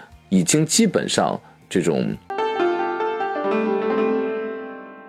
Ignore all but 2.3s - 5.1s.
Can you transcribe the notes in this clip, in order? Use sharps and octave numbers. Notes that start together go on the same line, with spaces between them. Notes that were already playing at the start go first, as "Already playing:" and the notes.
Already playing: G4
A4
G4
F4
G4
A4
G4
D4
G3
A3
G3
A3
C4
A3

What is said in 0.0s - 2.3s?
已经基本上这种